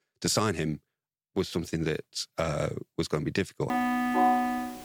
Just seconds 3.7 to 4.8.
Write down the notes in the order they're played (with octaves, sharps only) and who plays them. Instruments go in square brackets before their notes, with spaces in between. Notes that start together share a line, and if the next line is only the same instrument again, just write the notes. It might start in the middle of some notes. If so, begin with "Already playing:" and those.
Already playing: [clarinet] B3 [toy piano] D#4 F#4 C#5 F#5 B5
[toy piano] D#4 F#4 C#5 F#5 B5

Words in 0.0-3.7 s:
to sign him was something that uh, was going to be difficult.